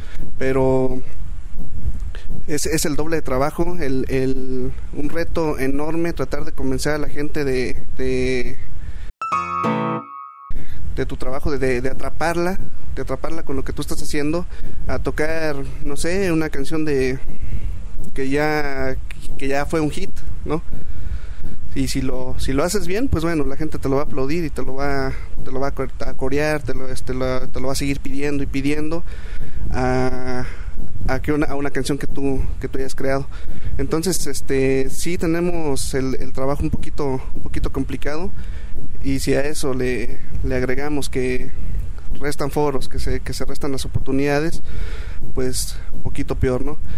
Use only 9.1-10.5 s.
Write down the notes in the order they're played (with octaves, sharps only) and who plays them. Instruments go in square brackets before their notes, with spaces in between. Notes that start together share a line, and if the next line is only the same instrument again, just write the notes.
[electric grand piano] E6
[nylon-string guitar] F2 [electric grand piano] C#6 D#6
[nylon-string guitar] C3 E3 A3 C#4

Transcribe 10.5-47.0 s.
tu trabajo, de, de, atraparla, de atraparla con lo que tú estás haciendo, a tocar, no sé, una canción de que ya, que ya fue un hit, ¿no? y si lo si lo haces bien pues bueno la gente te lo va a aplaudir y te lo va te lo va a corear te lo, este, te lo va a seguir pidiendo y pidiendo a, a que una, canción que tú que tú hayas creado. Entonces este sí tenemos el, el trabajo un poquito un poquito complicado. Y si a eso le, le agregamos que restan foros, que se, que se restan las oportunidades, pues poquito peor, ¿no?